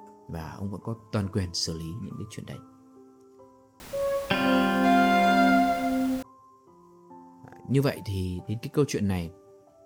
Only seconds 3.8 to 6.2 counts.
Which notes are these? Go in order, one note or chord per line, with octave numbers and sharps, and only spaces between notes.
C#5
G3 C4 F4
F5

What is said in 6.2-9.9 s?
à, như vậy thì đến cái câu chuyện này,